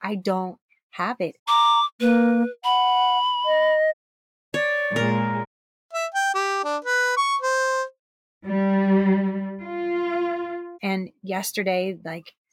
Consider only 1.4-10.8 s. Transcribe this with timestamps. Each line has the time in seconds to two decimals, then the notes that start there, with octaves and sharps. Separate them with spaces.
1.48 A#5 D6
2.01 A#3 B4
2.64 F#5 B5
3.45 D#5
4.54 C#5 D5
4.96 A#2 G#3 A#4
5.93 E5
6.15 G5
6.35 G4
6.64 D4
6.85 B4
7.17 C#6
7.41 C5
8.46 G3
9.62 F4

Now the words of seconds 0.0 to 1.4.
I don't have it.